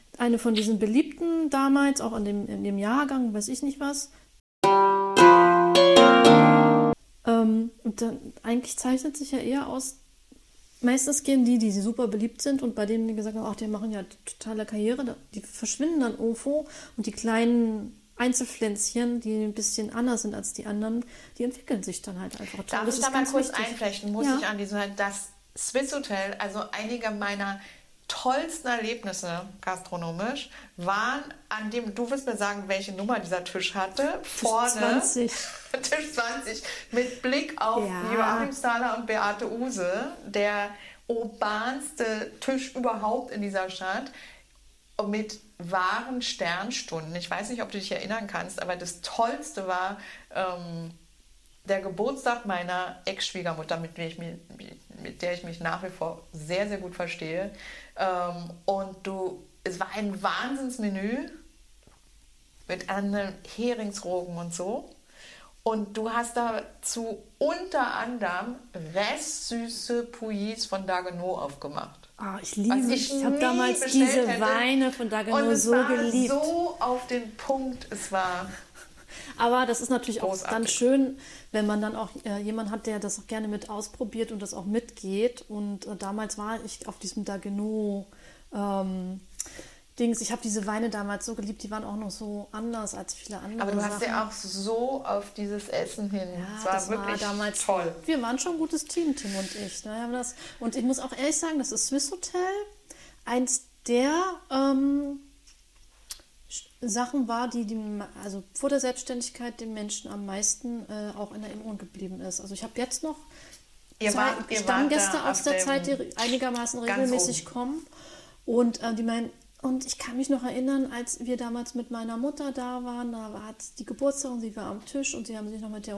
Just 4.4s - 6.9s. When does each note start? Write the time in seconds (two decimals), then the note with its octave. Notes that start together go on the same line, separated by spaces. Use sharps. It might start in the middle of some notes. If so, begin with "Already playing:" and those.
4.64 G3
5.17 F3 B4 C5
5.75 C#5 D5 C6 C#6
5.96 A#3 C4 A#4
6.25 D#3 A#3 D4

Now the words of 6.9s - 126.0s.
Ähm, und dann eigentlich zeichnet sich ja eher aus, meistens gehen die, die super beliebt sind und bei denen die gesagt haben, ach, die machen ja totale Karriere, die verschwinden dann irgendwo und die kleinen Einzelpflänzchen, die ein bisschen anders sind als die anderen, die entwickeln sich dann halt einfach. Darf ich da mal kurz wichtig. einflechten? Muss ja. ich an diesem, das Swiss Hotel, also einige meiner tollsten Erlebnisse gastronomisch waren an dem, du wirst mir sagen, welche Nummer dieser Tisch hatte. Tisch Vorne. 20. Tisch 20. Mit Blick auf ja. Joachim Stahler und Beate Use, der urbanste Tisch überhaupt in dieser Stadt. Mit wahren Sternstunden. Ich weiß nicht, ob du dich erinnern kannst, aber das Tollste war, ähm, der Geburtstag meiner Ex-Schwiegermutter, mit, mit, der ich mich nach wie vor sehr, sehr gut verstehe. Ähm, und du, es war ein Wahnsinnsmenü mit einem Heringsrogen und so. Und du hast dazu unter anderem restsüße Pouillis von Dagenot aufgemacht. Oh, ich liebe Ich, ich habe damals diese hätte. Weine von Dagenot so geliebt. so auf den Punkt. Es war aber das ist natürlich Großartig. auch dann schön, wenn man dann auch äh, jemanden hat, der das auch gerne mit ausprobiert und das auch mitgeht. Und äh, damals war ich auf diesem Dagenot. Ähm, Dings. Ich habe diese Weine damals so geliebt, die waren auch noch so anders als viele andere. Aber du hast ja auch so auf dieses Essen hin. Ja, das war das wirklich war damals toll. Wir waren schon ein gutes Team, Tim und ich. Ne? Das, und ich muss auch ehrlich sagen, das ist Swiss Hotel, eins der ähm, Sachen war, die, die also vor der Selbstständigkeit den Menschen am meisten äh, auch in Erinnerung geblieben ist. Also ich habe jetzt noch ihr war, ihr Stammgäste aus der Zeit, die einigermaßen regelmäßig kommen. Und äh, die meinen, und ich kann mich noch erinnern, als wir damals mit meiner Mutter da waren, da war die Geburtstag und sie war am Tisch und sie haben sich noch mit der